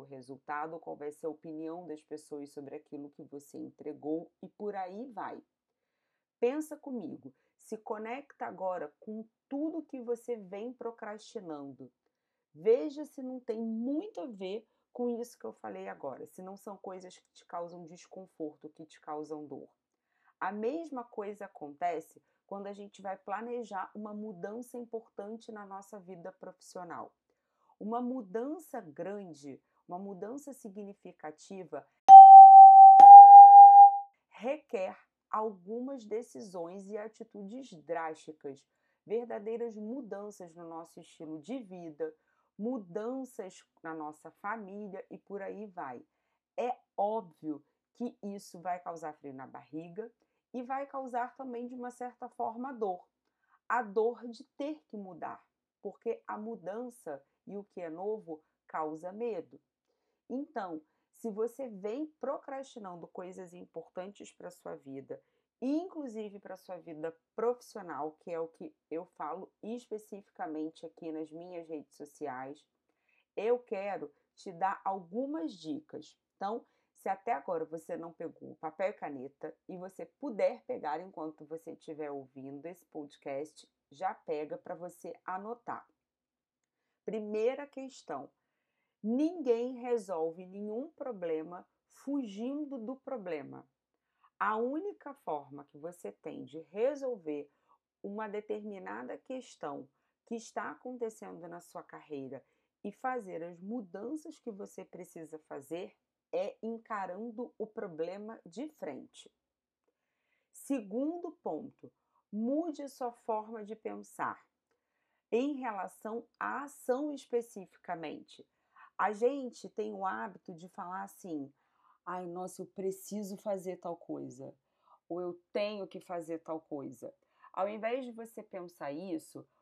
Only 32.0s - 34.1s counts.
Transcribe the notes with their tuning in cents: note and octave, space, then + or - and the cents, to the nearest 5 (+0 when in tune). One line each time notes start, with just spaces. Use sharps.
G5 -15
G5 +40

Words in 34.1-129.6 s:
requer algumas decisões e atitudes drásticas verdadeiras mudanças no nosso estilo de vida, mudanças na nossa família e por aí vai. É óbvio que isso vai causar frio na barriga e vai causar também, de uma certa forma, dor. A dor de ter que mudar, porque a mudança e o que é novo causa medo. Então, se você vem procrastinando coisas importantes para sua vida inclusive para sua vida profissional, que é o que eu falo especificamente aqui nas minhas redes sociais. Eu quero te dar algumas dicas. Então, se até agora você não pegou papel e caneta e você puder pegar enquanto você estiver ouvindo esse podcast, já pega para você anotar. Primeira questão: ninguém resolve nenhum problema fugindo do problema. A única forma que você tem de resolver uma determinada questão que está acontecendo na sua carreira e fazer as mudanças que você precisa fazer é encarando o problema de frente. Segundo ponto, mude sua forma de pensar em relação à ação especificamente. A gente tem o hábito de falar assim: ai, nossa, eu preciso fazer tal coisa, ou eu tenho que fazer tal coisa. Ao invés de você pensar isso,